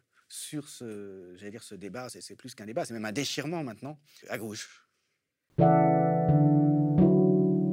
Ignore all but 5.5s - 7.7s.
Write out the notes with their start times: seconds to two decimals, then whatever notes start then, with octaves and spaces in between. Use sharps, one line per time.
5.58 C#3 E3 A4 D5 E5 F#5
6.29 D3
6.98 F#3 E4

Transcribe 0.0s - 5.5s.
sur ce, dire ce débat, c'est plus qu'un débat, c'est même un déchirement maintenant à gauche?